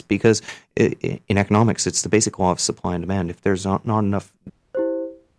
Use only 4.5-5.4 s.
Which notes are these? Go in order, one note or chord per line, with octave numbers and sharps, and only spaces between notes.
E4 G4 C5